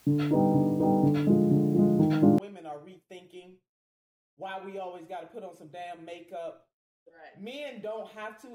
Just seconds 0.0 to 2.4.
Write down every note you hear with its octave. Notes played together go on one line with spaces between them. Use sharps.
D3
G3 B3 D#4
D3
G3 B3 D#4
D3
F3 G#3
D3
F3 G#3
D#3
G#3 D4 F4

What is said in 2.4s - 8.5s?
women are rethinking why we always got to put on some damn makeup. Right. Men don't have to.